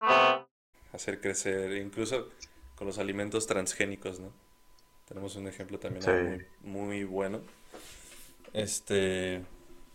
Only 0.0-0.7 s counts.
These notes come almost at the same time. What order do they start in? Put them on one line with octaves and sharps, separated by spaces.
A3 B3 C3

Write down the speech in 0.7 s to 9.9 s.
hacer crecer, incluso con los alimentos transgénicos, ¿no? Tenemos un ejemplo también muy, muy bueno. Este,